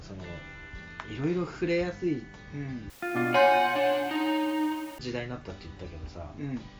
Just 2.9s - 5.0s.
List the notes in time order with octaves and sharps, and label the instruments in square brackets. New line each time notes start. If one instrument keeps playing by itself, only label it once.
[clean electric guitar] F4
B2 D4 F4
[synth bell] C#5 C6 G6 [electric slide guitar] F#5 [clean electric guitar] G#5
[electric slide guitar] D4
D#4